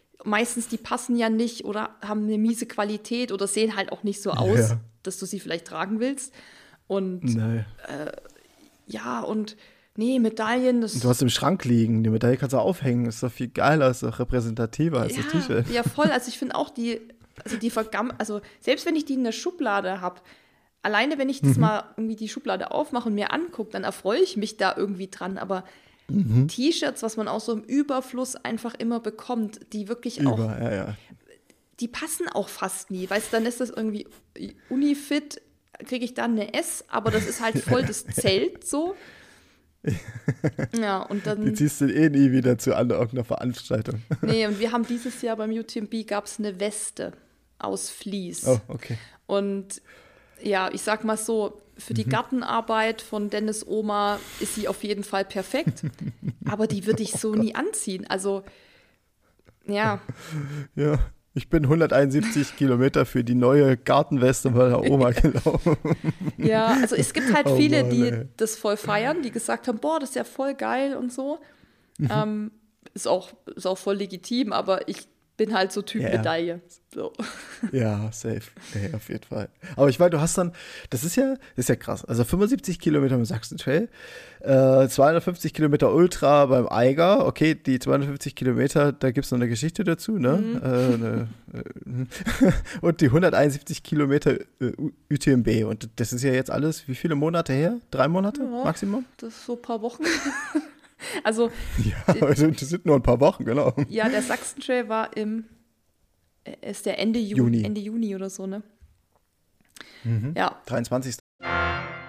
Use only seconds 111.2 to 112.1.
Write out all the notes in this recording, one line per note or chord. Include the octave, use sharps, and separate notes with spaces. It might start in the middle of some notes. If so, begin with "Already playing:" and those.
E2 C3 F3 F5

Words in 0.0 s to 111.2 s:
meistens die passen ja nicht oder haben eine miese Qualität oder sehen halt auch nicht so aus, Ja. dass du sie vielleicht tragen willst. Und Nee. ja, und nee, Medaillen, das Du hast im Schrank liegen. Die Medaille kannst du aufhängen. Ist doch viel geiler, ist doch repräsentativer als das T-Shirt. Ja, voll. Also ich finde auch die, also die vergam, also selbst wenn ich die in der Schublade habe, alleine wenn ich Mhm. das mal irgendwie die Schublade aufmache und mir angucke, dann erfreue ich mich da irgendwie dran. Aber Mhm. T-Shirts, was man auch so im Überfluss einfach immer bekommt, die wirklich auch, Über, ja, ja. die passen auch fast nie. Weißt du, dann ist das irgendwie Unifit, kriege ich dann eine S, aber das ist halt voll das Zelt so. Ja, und Die dann. ziehst du eh nie wieder zu an irgendeiner Veranstaltung. Nee, und wir haben dieses Jahr beim UTMB gab es eine Weste aus Vlies. Oh, okay. Und ja, ich sag mal so, für Mhm. die Gartenarbeit von Dennis Oma ist sie auf jeden Fall perfekt. aber die würde ich so nie anziehen. Also, ja, Ja. Ich bin 171 Kilometer für die neue Gartenweste meiner Oma gelaufen. ja, also es gibt halt Oh viele, Mann, die ey. das voll feiern, die gesagt haben, boah, das ist ja voll geil und so. Mhm. Ähm, ist, auch, ist auch voll legitim, aber ich bin halt so Typ Ja. Medaille. So. Ja, safe. Ja, auf jeden Fall. Aber ich weiß, du hast dann, das ist ja, das ist ja krass. Also 75 Kilometer mit Sachsen Trail, äh, 250 Kilometer Ultra beim Eiger. Okay, die 250 Kilometer, da gibt's noch eine Geschichte dazu, ne? Mhm. Äh, eine, äh, und die 171 Kilometer äh, UTMB. Und das ist ja jetzt alles, wie viele Monate her? Drei Monate Ja. Maximum? Das ist so ein paar Wochen. also, Ja, also das sind nur ein paar Wochen, genau. ja, der Sachsen-Trail war im, äh, ist der Ende Ju Juni. Ende Juni oder so, ne? Ja, 23.